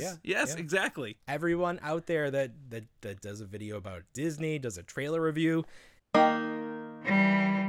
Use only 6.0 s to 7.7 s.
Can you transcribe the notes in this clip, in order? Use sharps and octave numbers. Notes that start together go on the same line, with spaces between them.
D#3 A#3 D#4
E3 G3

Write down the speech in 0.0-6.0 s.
Yeah, yes, yeah. exactly. everyone out there that, that that does a video about Disney, does a trailer review,